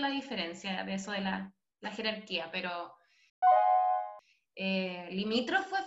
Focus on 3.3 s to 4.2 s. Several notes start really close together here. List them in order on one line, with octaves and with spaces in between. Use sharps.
F#5 C6 D#5 G#5